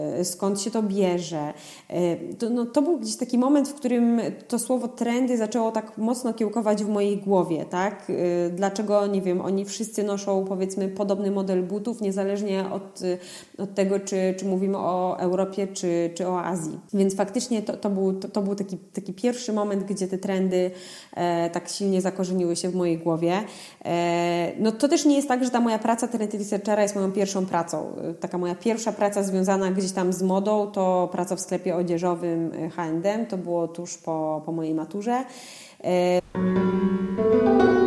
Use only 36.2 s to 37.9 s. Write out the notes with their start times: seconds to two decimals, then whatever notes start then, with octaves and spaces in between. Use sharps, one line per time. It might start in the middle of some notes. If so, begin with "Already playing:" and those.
36.35 F#3
36.56 G3
37.18 A3
37.33 B3
37.46 G4
37.60 F#4